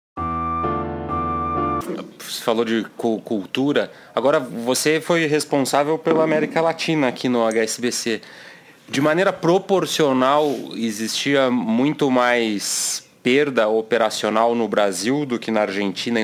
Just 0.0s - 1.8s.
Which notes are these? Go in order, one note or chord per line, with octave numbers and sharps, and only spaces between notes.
E2 D6
D3 A3 D4 F4
E2 D6
D3 A3 D4 F4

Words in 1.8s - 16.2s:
você falou de cultura. Agora, você foi responsável pela América Latina aqui no HSBC. De maneira proporcional, existia muito mais perda operacional no Brasil do que na Argentina e